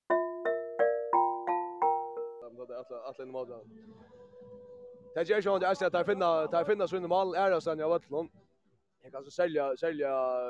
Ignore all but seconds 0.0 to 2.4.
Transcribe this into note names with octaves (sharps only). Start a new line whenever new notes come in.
F4 E5
A#4 E5
A#4 D5 F5
F4 G5 A#5
F4 F5 A5
A#4 G5 A#5
A#4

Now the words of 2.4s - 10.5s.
Han hade alla alla mot honom. Det är ju så att jag tar finna tar finna så en mål är det sen jag vet någon. Jag kan så sälja sälja